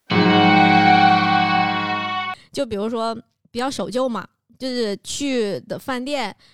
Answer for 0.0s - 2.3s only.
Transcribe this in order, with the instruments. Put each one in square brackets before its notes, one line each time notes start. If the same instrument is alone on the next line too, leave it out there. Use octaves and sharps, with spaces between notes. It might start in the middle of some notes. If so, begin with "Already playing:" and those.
[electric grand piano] G#2 [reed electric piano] F3 F#3 [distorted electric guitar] F#4 [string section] F#5 G5